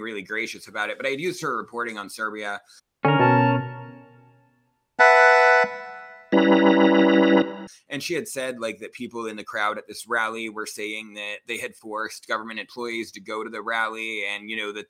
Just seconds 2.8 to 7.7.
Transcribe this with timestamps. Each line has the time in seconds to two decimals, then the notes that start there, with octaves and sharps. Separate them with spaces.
3.05 D3 C#4 A#4
3.20 B2 A5
4.99 B4 E5 F#5 A5
6.32 G3 C#4 E4 B4 A#5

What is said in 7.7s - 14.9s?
and she had said like that people in the crowd at this rally were saying that they had forced government employees to go to the rally, and you know that